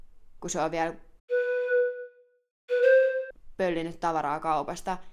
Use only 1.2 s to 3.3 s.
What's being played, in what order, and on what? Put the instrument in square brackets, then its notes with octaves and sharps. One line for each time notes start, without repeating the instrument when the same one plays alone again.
[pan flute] B4
B4
C5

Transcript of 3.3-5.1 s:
pöllinyt tavaraa kaupasta.